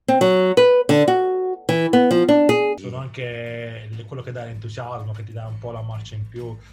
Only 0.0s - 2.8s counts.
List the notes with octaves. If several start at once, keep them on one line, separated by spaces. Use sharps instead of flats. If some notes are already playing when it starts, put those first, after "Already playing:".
C4
F#3
B4
D3
F#4
E3
B3
F3
D4
G#4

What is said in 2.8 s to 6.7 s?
sono anche quello che dà l'entusiasmo, che ti dà un po' la marcia in più.